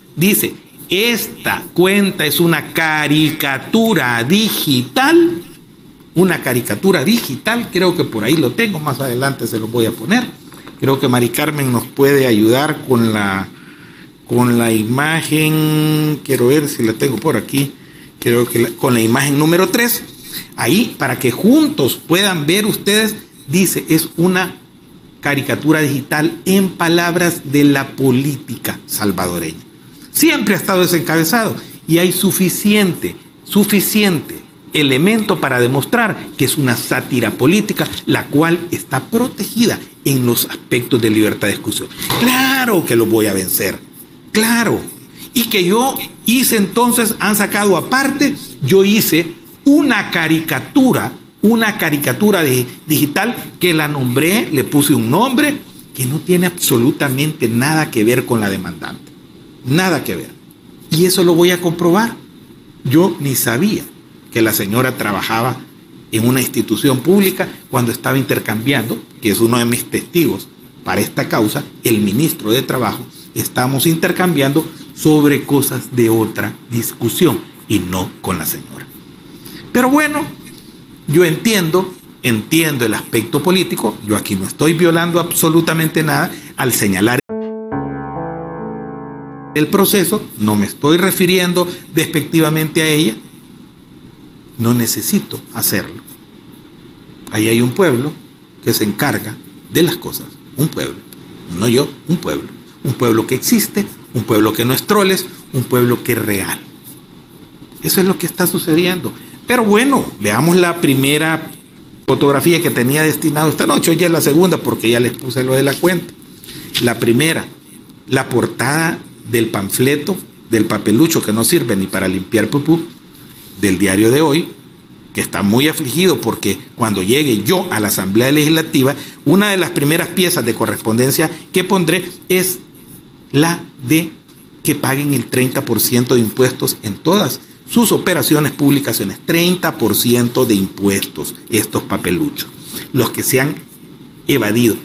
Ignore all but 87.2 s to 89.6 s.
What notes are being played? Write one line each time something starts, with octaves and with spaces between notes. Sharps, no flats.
A3
C#2
E3
A3